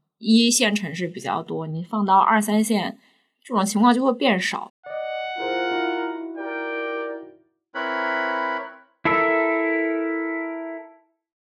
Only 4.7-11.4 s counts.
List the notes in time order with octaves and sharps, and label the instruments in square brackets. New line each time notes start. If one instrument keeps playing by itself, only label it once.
[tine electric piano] D5 D#5 [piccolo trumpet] F#5
[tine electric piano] E4 G#4 C5 [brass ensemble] F4 A#4
[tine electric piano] D#4 E4 F#4
[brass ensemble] G4 A#4 D5 [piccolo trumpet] G5
[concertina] C4 E4 A#4 B4 C#5 B5
[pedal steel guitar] E4 A4 A#4 E5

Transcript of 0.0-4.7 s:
一线城市比较多，你放到二三线，这种情况就会变少。